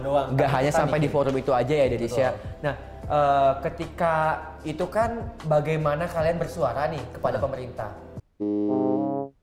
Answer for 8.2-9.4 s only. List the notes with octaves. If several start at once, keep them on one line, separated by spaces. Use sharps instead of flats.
G#2
C3
C#3